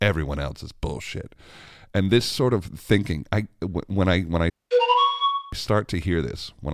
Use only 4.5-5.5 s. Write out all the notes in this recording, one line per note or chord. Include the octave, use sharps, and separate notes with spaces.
B4
A#5
B5
C#6